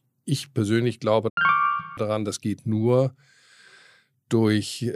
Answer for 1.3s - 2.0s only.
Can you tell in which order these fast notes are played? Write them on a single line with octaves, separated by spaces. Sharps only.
F6 G6 C#6 D6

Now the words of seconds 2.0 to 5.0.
daran, das geht nur durch